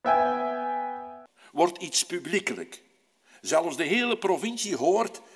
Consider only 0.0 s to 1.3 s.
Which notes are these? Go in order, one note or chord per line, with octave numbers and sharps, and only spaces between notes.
B3 E5 G5 G#5